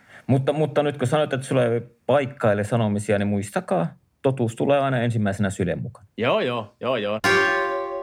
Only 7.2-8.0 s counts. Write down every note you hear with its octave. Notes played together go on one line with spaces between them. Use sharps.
F4 G4 C#5